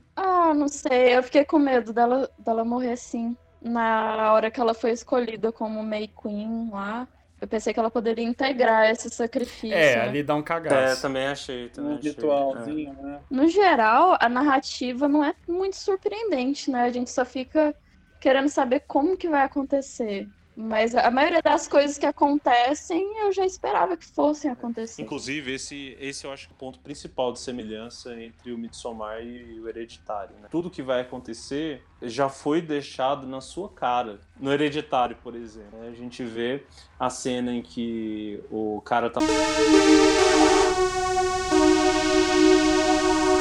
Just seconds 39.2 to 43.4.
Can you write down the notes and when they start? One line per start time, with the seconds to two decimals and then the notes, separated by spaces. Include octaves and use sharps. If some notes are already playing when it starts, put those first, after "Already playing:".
Already playing: D#4
39.28 A4
39.73 G4
40.18 F#4
41.51 D#4